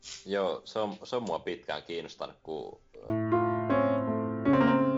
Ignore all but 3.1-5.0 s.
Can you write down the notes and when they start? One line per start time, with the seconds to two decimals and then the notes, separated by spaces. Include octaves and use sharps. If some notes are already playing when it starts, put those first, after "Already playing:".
Already playing: A2
3.32 F4
3.69 C4 C#4
4.07 A3
4.45 C#3 C#4
4.53 C4
4.61 A#3
4.67 C4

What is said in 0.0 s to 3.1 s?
Joo, se on, se on mua pitkään kiinnostanut, kun